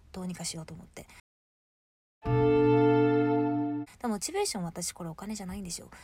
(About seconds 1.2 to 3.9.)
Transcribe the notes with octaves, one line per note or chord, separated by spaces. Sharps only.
B2 D4 A4 F5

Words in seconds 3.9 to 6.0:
でモチベーション私これお金じゃないんですよ。